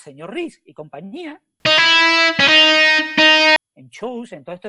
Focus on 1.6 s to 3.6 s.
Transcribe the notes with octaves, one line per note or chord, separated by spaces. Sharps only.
D#4
E4
C#4
D#4
D#4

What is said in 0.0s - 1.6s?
señor Riz y compañía,